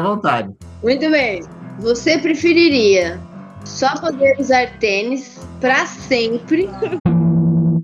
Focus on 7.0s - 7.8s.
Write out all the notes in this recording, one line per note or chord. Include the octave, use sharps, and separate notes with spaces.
E3 F3 G#3 A#3